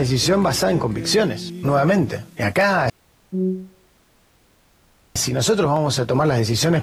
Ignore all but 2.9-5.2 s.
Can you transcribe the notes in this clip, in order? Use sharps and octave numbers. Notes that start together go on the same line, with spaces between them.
F#3